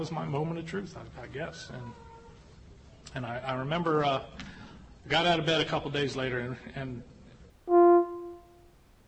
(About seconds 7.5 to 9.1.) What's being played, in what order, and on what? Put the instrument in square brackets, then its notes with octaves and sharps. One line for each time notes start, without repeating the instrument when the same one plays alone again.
[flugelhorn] F4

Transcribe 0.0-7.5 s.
was my moment of truth, I, I guess. And and I, I remember uh, got out of bed a couple days later and. and